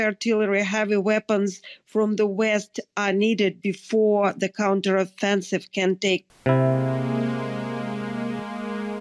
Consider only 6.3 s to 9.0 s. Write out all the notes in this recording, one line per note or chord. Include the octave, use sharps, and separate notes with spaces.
C3 G#3 A#3 E4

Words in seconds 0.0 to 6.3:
artillery, heavy weapons from the West are needed before the counteroffensive can take